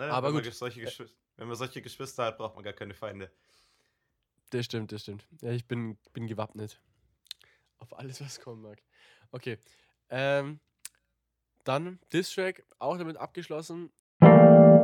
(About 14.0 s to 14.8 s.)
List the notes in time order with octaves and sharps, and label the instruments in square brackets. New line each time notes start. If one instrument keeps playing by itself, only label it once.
[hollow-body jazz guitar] E3 G3 A3 A#3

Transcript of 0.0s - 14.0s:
Aber wenn, Man gut. solche Geschw- wenn man solche Geschwister hat, braucht man gar keine Feinde. Das stimmt, das stimmt. Ja, ich bin, bin gewappnet. Auf alles, was kommen mag. Okay. Ähm, dann Distrack, auch damit abgeschlossen.